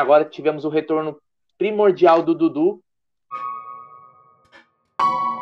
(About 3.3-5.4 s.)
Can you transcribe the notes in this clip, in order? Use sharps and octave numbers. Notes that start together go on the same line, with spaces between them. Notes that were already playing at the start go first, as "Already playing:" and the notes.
Already playing: C#6 D#6
B5 C#6